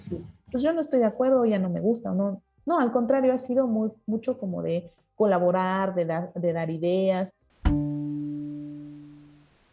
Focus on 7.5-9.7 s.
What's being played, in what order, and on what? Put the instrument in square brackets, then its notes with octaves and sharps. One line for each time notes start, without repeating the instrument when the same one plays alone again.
[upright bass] D3 D4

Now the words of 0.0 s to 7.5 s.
pues yo no estoy de acuerdo, ya no me gusta, o no, no, al contrario, ha sido mucho como de colaborar, de dar, de dar ideas.